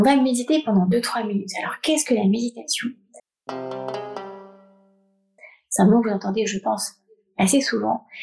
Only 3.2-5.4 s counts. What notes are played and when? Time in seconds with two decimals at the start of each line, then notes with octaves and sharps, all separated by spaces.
3.49 C3 F3
3.71 G3
3.88 A3
3.94 G#3
4.16 G3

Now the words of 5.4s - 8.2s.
C'est un mot que vous entendez, je pense, assez souvent.